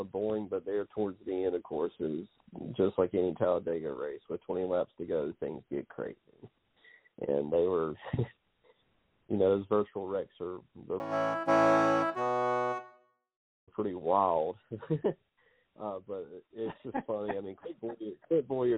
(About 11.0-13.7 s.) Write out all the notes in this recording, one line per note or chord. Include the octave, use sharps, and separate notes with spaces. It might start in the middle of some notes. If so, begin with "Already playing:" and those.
Already playing: A2 E3 C#4
E4
A2 E3 C#4 E4
B2 B3 F#4